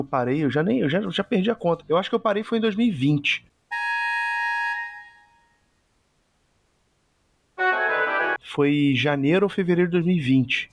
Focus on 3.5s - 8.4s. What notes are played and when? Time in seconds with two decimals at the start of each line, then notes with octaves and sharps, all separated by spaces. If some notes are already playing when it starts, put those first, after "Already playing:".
3.72 G#5 A#5
7.58 F#4
7.71 A3 C4 G#5
7.88 D3 D#3 B3 C4 B4
8.06 D4 E4 G4
8.18 C#2 E3 G3 F#4 G5 G#5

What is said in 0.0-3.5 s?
parei, eu já nem, eu já, já perdi a conta. Eu acho que eu parei foi em 2020.